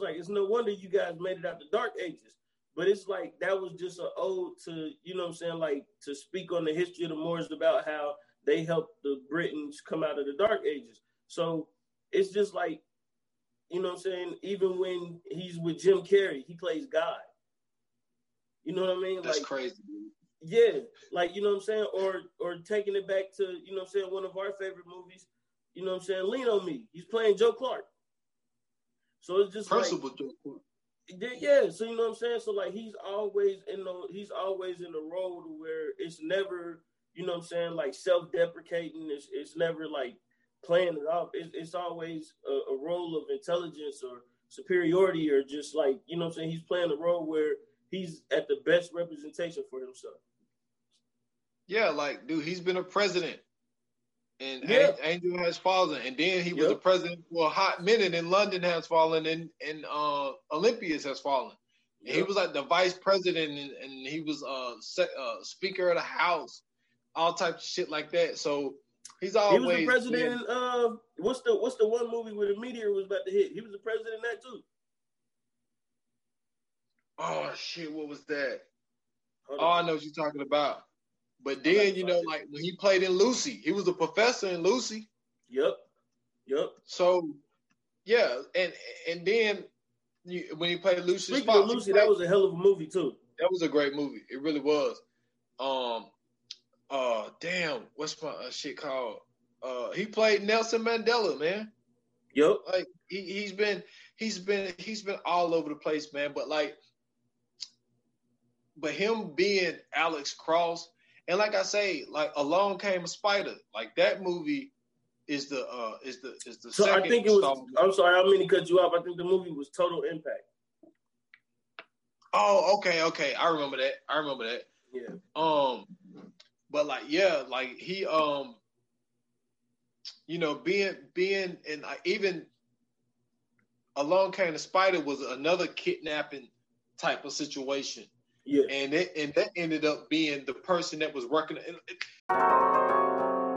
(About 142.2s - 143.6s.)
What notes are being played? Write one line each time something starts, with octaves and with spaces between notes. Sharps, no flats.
C3 F#3 F#4 A#4
A4 C5
C5 D#5
C3 F#3
C5 D#5
C3 F#3 C#5 F5
C3 F#3